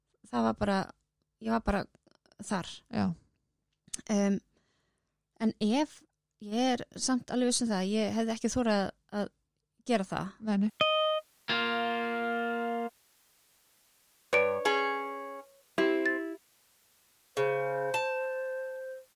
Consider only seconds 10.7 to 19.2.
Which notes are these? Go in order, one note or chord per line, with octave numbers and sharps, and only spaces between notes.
D#5
A#3 F4
G2 B4 C#5 D5 D7
C#4 G#4
C4 E4 G4
A6
C#3 C5
A5